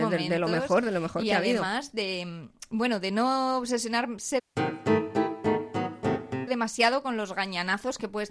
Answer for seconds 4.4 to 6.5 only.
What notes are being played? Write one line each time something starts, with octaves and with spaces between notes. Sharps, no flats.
C3 D#3 F#3
G2 D#3 A3 E4
D#3 A3 E4 G4
E2 D#3 A3 D#4 F#4
D#3 F#3 B3
E2 C3 D#3 F#3 A3
C3